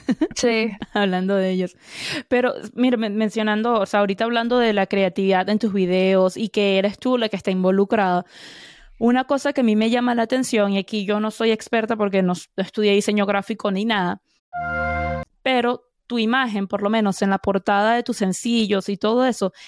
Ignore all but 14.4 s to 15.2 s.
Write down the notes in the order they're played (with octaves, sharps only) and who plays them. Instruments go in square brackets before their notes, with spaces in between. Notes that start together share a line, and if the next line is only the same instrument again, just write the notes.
[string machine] D#2 C5 [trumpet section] F5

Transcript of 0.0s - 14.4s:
Sí. hablando de ellos. Pero, mira, mencionando, o sea, ahorita hablando de la creatividad en tus videos y que eres tú la que está involucrada. Una cosa que a mí me llama la atención, y aquí yo no soy experta porque no estudié diseño gráfico ni nada,